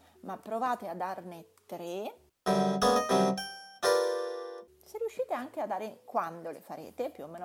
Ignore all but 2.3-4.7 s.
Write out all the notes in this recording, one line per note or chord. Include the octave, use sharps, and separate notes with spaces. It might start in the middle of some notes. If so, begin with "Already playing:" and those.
F#2 D3 G3
G#3 A#3 B3 C#4 D4 G#4
D#5
C3 D#3 F#3 G3 C#4
G5
D4 F4 G4 A#4 B4 D5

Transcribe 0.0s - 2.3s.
ma provate a darne tre,